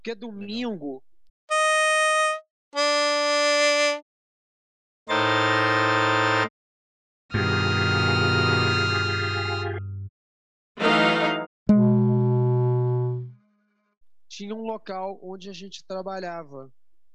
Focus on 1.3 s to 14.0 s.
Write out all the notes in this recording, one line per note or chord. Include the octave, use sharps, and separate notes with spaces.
D#5
D4
A2 D#4 A#4 C5 A6
G2 B2 D#3 F4 G4 G#4 D#6 F6
E3 F#3 A3 D#4 F5
B2 G#3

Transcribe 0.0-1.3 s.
Porque domingo Legal.